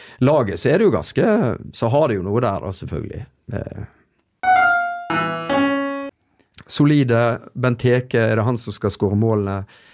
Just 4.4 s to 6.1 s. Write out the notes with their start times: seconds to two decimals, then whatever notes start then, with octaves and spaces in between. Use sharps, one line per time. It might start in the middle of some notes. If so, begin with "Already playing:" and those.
4.43 F#5
4.56 F5
5.10 E3
5.49 C#4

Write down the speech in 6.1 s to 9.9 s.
solide. Benteke, er det han som skal skåre målene?